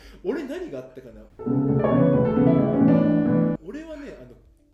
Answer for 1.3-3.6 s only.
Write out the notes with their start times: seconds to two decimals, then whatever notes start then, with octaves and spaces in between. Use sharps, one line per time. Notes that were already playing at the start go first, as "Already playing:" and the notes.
1.39 A4
1.46 C#3 G#3 B3
1.53 A4
1.68 D2 A4
1.79 D5
1.84 C#5
1.90 C#3 E3 B3
1.98 B4
2.13 D2 B4
2.25 A4
2.36 C#3 E3 B3
2.47 E4
2.58 A1
2.73 C#4
2.80 A2 E3 B3
2.88 D4
3.04 A1
3.25 A2 E3 B3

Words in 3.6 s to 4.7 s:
俺はねあの